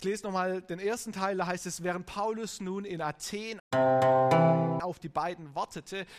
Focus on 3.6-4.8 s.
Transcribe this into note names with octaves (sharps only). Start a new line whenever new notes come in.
C3
C3
E3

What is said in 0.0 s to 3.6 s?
lese nochmal den ersten Teil, da heißt es, während Paulus nun in Athen